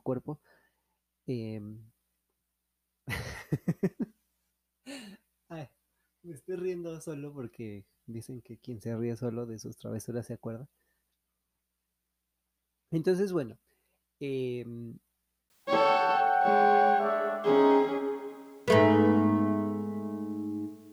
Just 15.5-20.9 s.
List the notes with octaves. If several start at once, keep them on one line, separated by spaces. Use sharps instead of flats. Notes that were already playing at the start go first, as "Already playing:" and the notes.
A4 C#5 F#5 G5
G#3 C#5
A3 D4 E5
G#3 C4 C#4 D#4 G#4
G#2 A3 B3